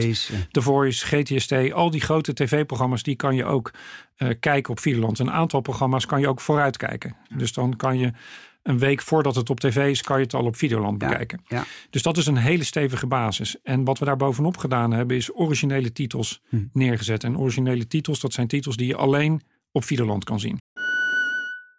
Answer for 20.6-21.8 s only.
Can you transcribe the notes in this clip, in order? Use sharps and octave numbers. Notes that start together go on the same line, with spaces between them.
F#6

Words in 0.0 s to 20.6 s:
The Voice, The Voice, GTST, al die grote tv-programma's die kan je ook uh, kijken op Videoland. Een aantal programma's kan je ook vooruitkijken. Dus dan kan je een week voordat het op tv is, kan je het al op Videoland ja, bekijken. Ja. Dus dat is een hele stevige basis. En wat we daar bovenop gedaan hebben, is originele titels hm. neergezet. En originele titels, dat zijn titels die je alleen op Videoland kan zien.